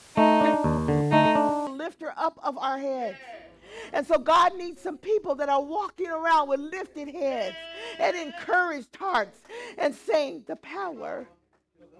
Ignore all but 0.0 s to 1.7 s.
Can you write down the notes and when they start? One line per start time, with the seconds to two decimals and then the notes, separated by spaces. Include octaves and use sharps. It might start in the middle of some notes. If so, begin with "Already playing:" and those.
0.17 A3 D#4
0.41 D4
0.64 D#2
0.88 D3
1.12 A3 D#4
1.35 D4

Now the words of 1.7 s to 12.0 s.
lifter up of our heads. And so God needs some people that are walking around with lifted heads and encouraged hearts and saying, The power